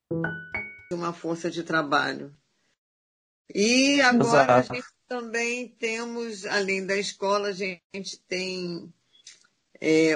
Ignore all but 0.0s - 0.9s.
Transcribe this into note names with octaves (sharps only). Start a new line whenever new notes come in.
E3
F#6
C#7